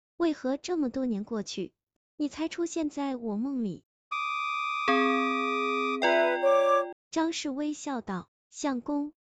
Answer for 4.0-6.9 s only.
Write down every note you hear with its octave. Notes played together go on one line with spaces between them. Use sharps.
D6 D#6
C4 G#4
F4 B4 D5 E5 G5
C#5 D6